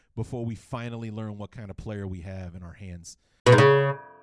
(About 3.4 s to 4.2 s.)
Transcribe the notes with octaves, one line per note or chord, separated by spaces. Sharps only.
B2
G#2
C#3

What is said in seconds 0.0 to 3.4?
before we finally learn what kind of player we have in our hands